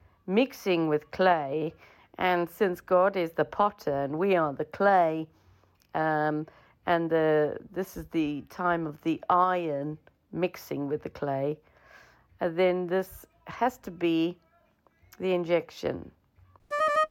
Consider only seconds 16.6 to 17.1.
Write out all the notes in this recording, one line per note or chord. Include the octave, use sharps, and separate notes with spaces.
D5
D#5
D5
D#5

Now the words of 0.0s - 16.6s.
mixing with clay. And since God is the potter and we are the clay, um, and the, this is the time of the iron mixing with the clay, uh, then this has to be the injection.